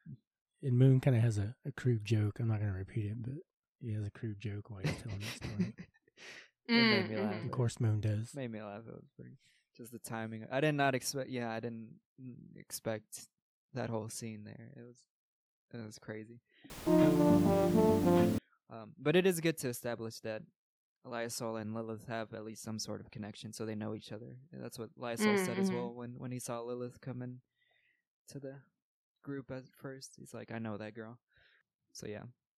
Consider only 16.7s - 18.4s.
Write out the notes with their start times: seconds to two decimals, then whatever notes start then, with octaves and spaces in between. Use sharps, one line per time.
16.86 F3 D#4
17.02 D3
17.15 F3 D4
17.30 G2
17.45 G2 G3
17.60 F3
17.75 G2 A3
17.89 G2
18.03 F3 C4
18.19 A2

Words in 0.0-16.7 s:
and Moon kind of has a, a crude joke. I'm not going to repeat it, but he has a crude joke while he's telling that story. It made me Mm, laugh. of course, Moon does. made me laugh. It was pretty. Just the timing. I did not expect. Yeah, I didn't mm, expect that whole scene there. It was, it was crazy.